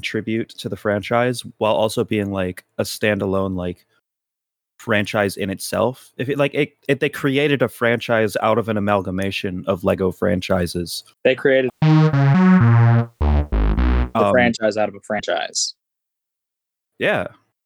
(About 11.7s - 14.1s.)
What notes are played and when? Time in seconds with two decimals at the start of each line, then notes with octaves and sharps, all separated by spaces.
11.82 D#3
12.13 C#3
12.34 F#3
12.60 A#2
13.21 D2
13.52 G#1
13.77 B1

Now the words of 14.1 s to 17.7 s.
the Um, franchise out of a franchise. Yeah.